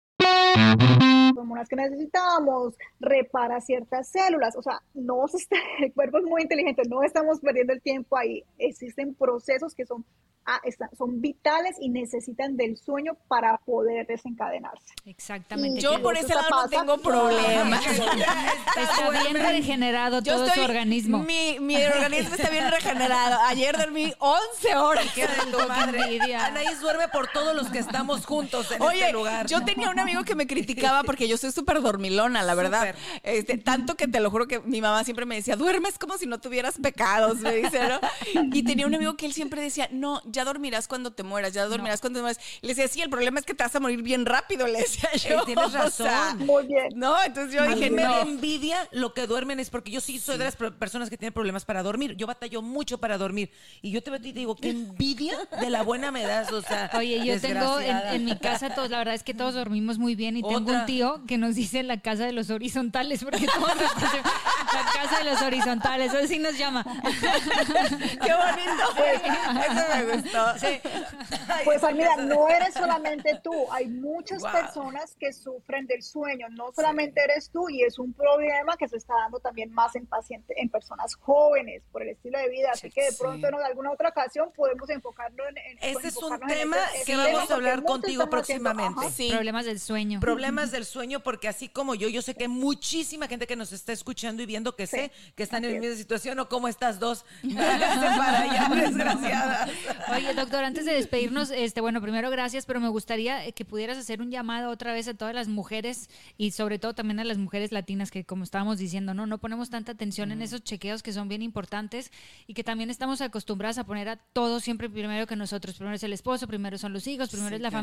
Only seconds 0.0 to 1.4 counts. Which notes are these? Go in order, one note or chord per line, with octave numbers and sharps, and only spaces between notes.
F#4 F#5
A2
B2 C4
C4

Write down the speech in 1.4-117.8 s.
hormonas que necesitamos, repara ciertas células, o sea, no se está, el cuerpo es muy inteligente, no estamos perdiendo el tiempo ahí, existen procesos que son, ah, están- son vitales y necesitan del sueño para poder desencadenarse. Exactamente. Yo por ese lado no tengo problemas. Está bien regenerado Yo todo estoy- su organismo. Mi, mi organismo está bien regenerado. Ayer dormí 11 horas. Qué de tu madre. envidia. Anaís duerme por todos los que estamos juntos en Oye, este lugar. yo tenía un amigo que me criticaba porque yo soy súper dormilona, la verdad. Este, tanto que te lo juro que mi mamá siempre me decía, duermes como si no tuvieras pecados, me dice, ¿no? Y tenía un amigo que él siempre decía, no, ya dormirás cuando te mueras, ya dormirás cuando te mueras. Y le decía, sí, el problema es que te vas a morir bien rápido, le decía yo. Eh, tienes O sea, razón. Muy bien. no, entonces yo A dije, mí me no. envidia lo que duermen es porque yo sí soy de las personas que tienen problemas para dormir. Yo batallo mucho para dormir. Y yo te veo y te digo, qué envidia de la buena me das. O sea, Oye, yo tengo en, mi casa todos, la verdad es que todos dormimos muy bien y tengo un tío que nos dice la casa de los horizontales, porque todos nos decimos, la casa de los horizontales, eso sí nos llama. Qué bonito. Eso me Ay, Pues mira, no eres solamente tú, hay muchas Wow. personas que sufren del sueño, no solamente eres tú y es un problema que se está dando también más en pacientes, en personas jóvenes por el estilo de vida, así que de Sí. pronto en alguna otra ocasión podemos enfocarlo en, en- Ese es un enfocarnos tema ese- ese que tema, vamos a hablar contigo haciendo- próximamente. Sí. Problemas del sueño. Problemas del sueño, porque así como yo, yo sé que hay muchísima gente que nos está escuchando y viendo que sé que están en la misma situación o como estas dos. Para allá, desgraciadas. Oye, doctor, antes de despedirnos, este, bueno, primero gracias, pero me gustaría que pudieras hacer un llamado otra vez a todas las mujeres y sobre todo también a las mujeres latinas que, como estábamos diciendo, no, no ponemos tanta atención en esos chequeos que son bien importantes y que también estamos acostumbradas a poner a todo siempre primero que nosotros. Primero es el esposo, primero son los hijos, primero Sí, es la claro.